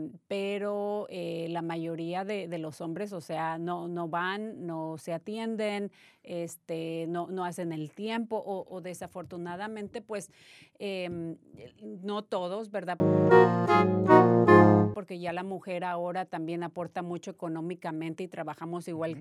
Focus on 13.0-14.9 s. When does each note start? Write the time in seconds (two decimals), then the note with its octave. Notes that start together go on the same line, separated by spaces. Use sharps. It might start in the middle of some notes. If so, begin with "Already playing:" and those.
Already playing: G#2 D#3 F#3
13.29 A#2 F3 F#4 A#4
13.67 G#2 F#3 F4 G#4
14.06 A#2 F3 D#4 F#4
14.46 G#2 F3 F4 G#4